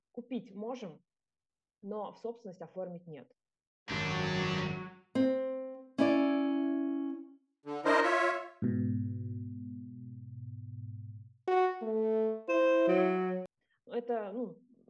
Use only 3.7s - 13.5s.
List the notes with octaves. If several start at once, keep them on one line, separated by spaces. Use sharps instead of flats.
G#1 F#2 F#3 G3 D4
C4
C#4 E4 D5
D3
D4 E4 A#4 C5 D#5
F4 C#5 E5
G#2 B2
F#4
A3
E4 C5
F#3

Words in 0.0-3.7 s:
Купить можем, но в собственность оформить нет.